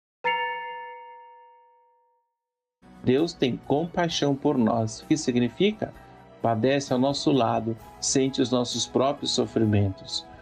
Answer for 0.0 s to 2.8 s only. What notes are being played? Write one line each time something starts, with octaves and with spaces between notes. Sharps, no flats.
B4 A#5 A6 C7 C#7 F7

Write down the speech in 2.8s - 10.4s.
Deus tem compaixão por nós. O que significa? Padece ao nosso lado, sente os nossos próprios sofrimentos.